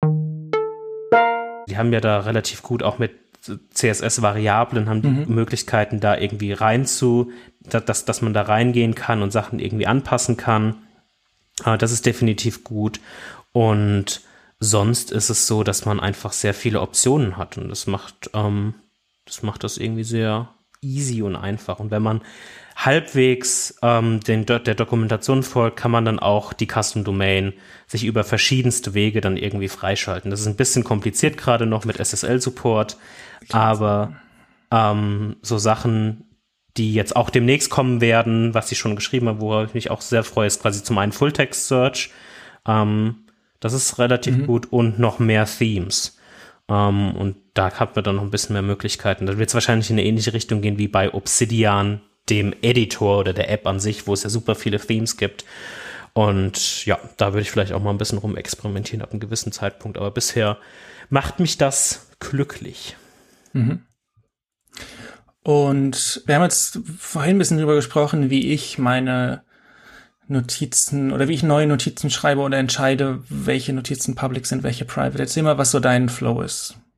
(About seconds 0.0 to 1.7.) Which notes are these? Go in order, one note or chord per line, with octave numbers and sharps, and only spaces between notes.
D#3
A4
A#4 F5